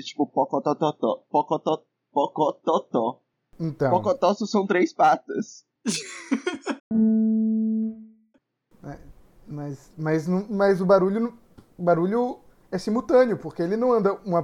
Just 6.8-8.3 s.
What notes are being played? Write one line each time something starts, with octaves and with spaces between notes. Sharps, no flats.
A3